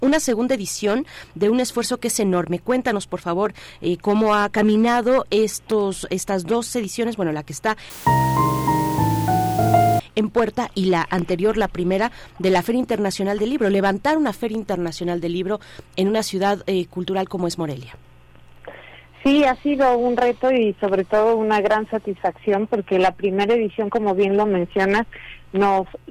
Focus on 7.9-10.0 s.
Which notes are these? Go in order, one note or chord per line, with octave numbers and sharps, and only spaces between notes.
C2 A#5
D#3 C6
D#3 A#5
A1 A5
F3 F#5
A2 F5
F#5
F5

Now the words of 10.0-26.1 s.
en puerta y la anterior, la primera, de la Feria Internacional del Libro. Levantar una Feria Internacional del Libro en una ciudad eh, cultural como es Morelia. Sí, ha sido un reto y sobre todo una gran satisfacción porque la primera edición, como bien lo mencionas, nos